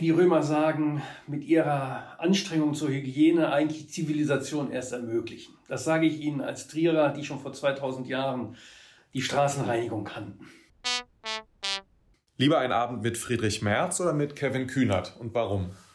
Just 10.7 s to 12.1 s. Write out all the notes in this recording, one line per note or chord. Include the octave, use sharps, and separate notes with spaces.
B3
A3
G3